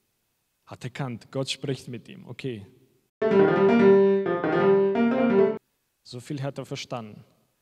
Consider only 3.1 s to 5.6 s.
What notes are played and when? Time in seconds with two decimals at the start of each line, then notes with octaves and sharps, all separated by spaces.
3.22 A3
3.31 G3
3.39 D#3
3.48 F3
3.56 G3
3.69 A#3
3.79 G3
4.26 F3
4.44 D#3
4.52 F3
4.60 G3
4.95 A#3
5.11 C4
5.18 A#3
5.30 G3
5.38 A3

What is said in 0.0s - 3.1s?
hat erkannt, Gott spricht mit ihm. Okay,